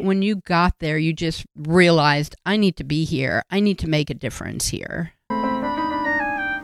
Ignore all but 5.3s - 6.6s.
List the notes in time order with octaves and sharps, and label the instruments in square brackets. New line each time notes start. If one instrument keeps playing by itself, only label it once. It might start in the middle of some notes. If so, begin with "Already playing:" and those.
Already playing: [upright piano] G#3 A3 C4 [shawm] B5
[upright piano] C4
[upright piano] D4 [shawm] B5
[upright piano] D#4 [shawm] B5
[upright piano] D4 [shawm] B5
[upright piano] D4 [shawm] A#5
[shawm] G#5
G5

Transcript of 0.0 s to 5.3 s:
when you got there, you just realized, I need to be here, I need to make a difference here?